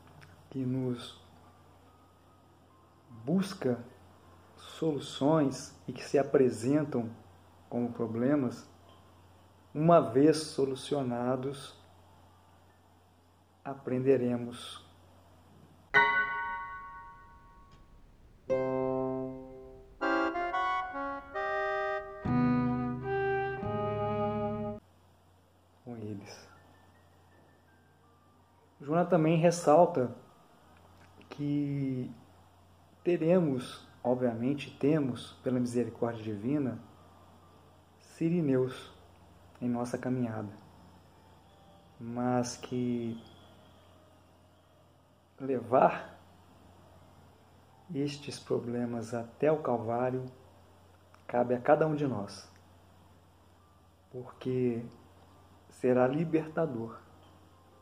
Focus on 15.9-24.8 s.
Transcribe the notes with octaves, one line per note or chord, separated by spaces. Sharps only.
A#5 C#6 F#6 A#6 B6
C3 C5
C#4 E4 G4 C5 F6
F4 F5
F#5 B5 C#6
C#4
G4 D#5
D#2 C3 B3
G4
D2 A2 G#3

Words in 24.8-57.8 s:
com eles. Joana também ressalta que teremos, obviamente temos, pela misericórdia divina, sirineus em nossa caminhada, mas que levar estes problemas até o Calvário cabe a cada um de nós, porque será libertador.